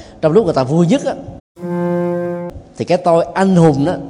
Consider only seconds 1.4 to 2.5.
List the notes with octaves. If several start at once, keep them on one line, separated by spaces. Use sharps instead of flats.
F3